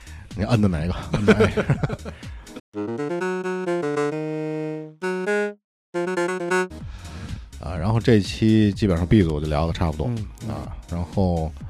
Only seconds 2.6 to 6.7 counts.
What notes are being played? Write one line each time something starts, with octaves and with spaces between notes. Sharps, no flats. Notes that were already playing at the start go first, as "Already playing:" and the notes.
G#2
A#2
D3
F3
F#3
F#3
F3
D3
D3
D#3
F#3
G#3
F3
F#3
F3
F#3
F3
F#3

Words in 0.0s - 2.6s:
你摁的哪个？摁的哪个